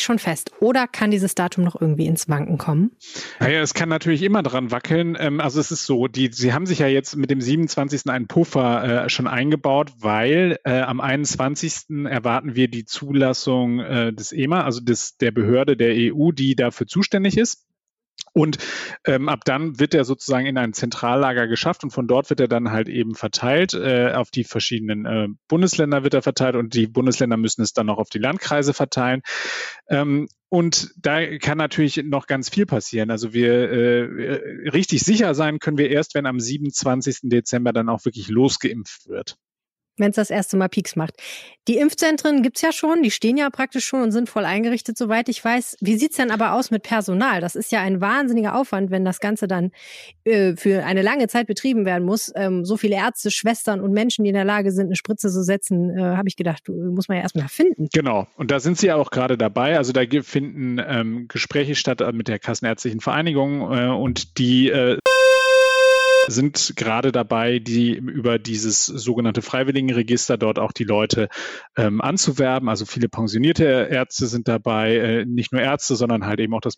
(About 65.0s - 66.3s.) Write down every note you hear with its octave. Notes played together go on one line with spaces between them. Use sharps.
C5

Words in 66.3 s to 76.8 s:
sind gerade dabei, die über dieses sogenannte Freiwilligenregister dort auch die Leute Leute ähm, anzuwerben. Also viele pensionierte Ärzte sind dabei, äh, nicht nur Ärzte, sondern halt eben auch das